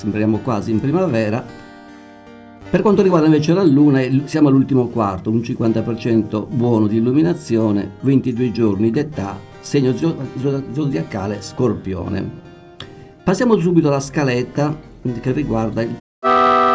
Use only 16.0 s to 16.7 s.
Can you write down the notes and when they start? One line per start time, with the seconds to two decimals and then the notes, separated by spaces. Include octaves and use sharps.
16.24 B3 G4 E5